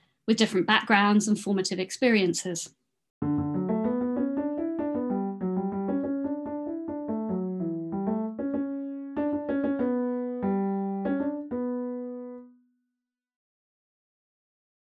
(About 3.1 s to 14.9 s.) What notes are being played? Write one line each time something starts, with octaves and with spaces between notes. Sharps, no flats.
D3
D3
F#3
A3
B3
B3
C#4
D4
E4
D4
B3
G3
F#3
G3
G3
C#4
C#4
D4
D4
E4
D4
A3
F#3
E3
G3
A3
C#4
C#4
D4
D4
C#4
C#4
B3
G3
C#4
D4
B3